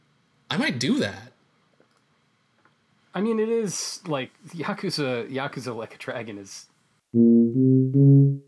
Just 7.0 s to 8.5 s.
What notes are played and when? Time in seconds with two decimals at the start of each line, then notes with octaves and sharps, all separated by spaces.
7.15 A#2
7.54 C3
7.94 C#3